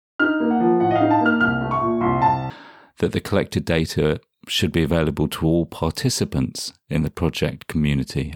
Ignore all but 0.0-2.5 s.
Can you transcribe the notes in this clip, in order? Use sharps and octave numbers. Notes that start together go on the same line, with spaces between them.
D#4 F6
A#3
F#5
F3
A2 F#5
D#5
F5
D#4
A5
A#3 F6
C2 F6
A3
C#6
A#2
C2 C6
C2 A5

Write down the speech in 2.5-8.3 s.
that the collected data should be available to all participants in the project community.